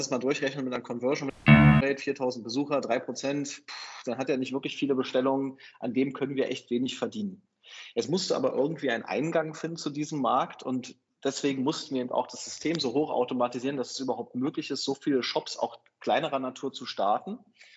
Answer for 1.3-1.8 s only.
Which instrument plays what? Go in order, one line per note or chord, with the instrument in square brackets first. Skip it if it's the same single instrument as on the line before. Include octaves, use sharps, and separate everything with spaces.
[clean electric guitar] D2